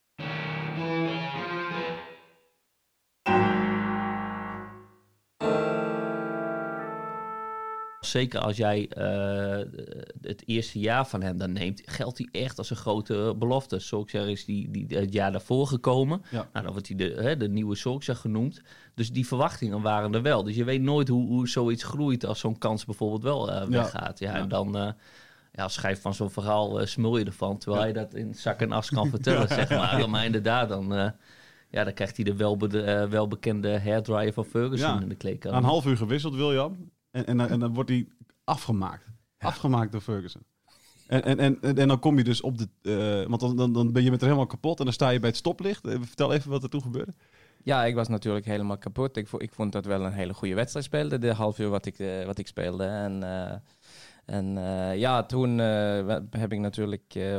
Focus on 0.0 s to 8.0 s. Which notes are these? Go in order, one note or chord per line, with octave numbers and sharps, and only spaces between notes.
D#3 C#4
E3 B4
G#4 C#5
F3 C5
G#4 B4
G#1 G#2 F#3 G5 E7
D#3 F3 A3 C#4 E4 G4
A4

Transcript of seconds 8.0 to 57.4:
zeker als jij eh, het eerste jaar van hem dan neemt, geldt hij echt als een grote belofte. Solskjaer is die, die het jaar daarvoor gekomen. Ja. Nou, dan wordt hij de, hè, de nieuwe Solskjaer genoemd. Dus die verwachtingen waren er wel. Dus je weet nooit hoe, hoe zoiets groeit als zo'n kans bijvoorbeeld wel eh, weggaat. Ja, Ja. en dan... ja, als schrijf van zo'n verhaal eh, smul je ervan, terwijl je dat in zak en as kan vertellen, zeg maar. Maar inderdaad, dan, eh, ja, dan krijgt hij de welbe eh, welbekende hairdryer van Ferguson Ja. in de kleedkamer. Na een half uur gewisseld, William. En, en, dan- en dan wordt hij afgemaakt. Afgemaakt door Ferguson. En, en, en, en, dan kom je dus op de... eh, want dan, dan, dan ben je met er helemaal kapot en dan sta je bij het stoplicht. Vertel even wat er toen gebeurde. Ja, ik was natuurlijk helemaal kapot. Ik, vo- ik vond dat wel een hele goede wedstrijd speelde, de half uur wat ik, wat ik speelde. En, eh, en eh, ja, toen eh, heb ik natuurlijk, eh,